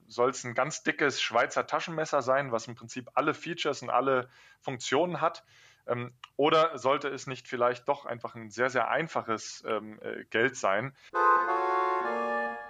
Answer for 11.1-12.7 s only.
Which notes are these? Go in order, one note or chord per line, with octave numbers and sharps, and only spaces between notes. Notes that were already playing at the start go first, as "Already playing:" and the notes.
F4 G#4 A4 B4 C5
F4 F#4 A4 C#5 F5
A#3 D5 G#5